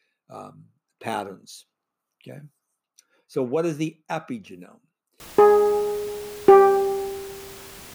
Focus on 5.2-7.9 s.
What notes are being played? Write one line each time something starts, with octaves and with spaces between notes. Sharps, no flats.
G#4
G4